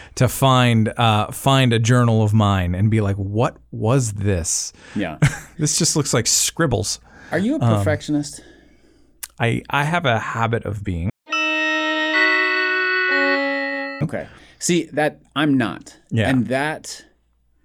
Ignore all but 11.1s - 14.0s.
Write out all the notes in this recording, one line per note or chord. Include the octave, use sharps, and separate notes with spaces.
D#4 E6 A#6 E7
F#4 F#6 B6
C#4 A#6